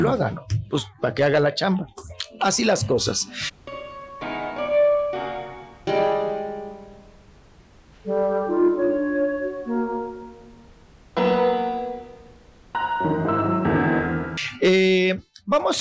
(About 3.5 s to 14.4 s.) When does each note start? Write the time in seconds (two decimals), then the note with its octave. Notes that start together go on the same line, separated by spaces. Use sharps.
3.67 C#5
4.21 D#3 G#3 B3 D#4 E4
4.56 C#5 D5
5.13 C#3 A#3 F#4
5.87 G3 G#3
8.05 G3 A4
8.48 D#4 F4
8.77 D4 C#5
9.41 F#4
9.66 A#3
11.17 F#3 A#3 B3 B4
12.75 A#5 F#6
13.00 F#2 D#3
13.25 G#2 E4 E6
13.45 E3 F#3
13.65 E2 D3 D#3 C4
14.03 F6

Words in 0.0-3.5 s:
lo haga, ¿no? Pues para que haga la chamba. Así las cosas.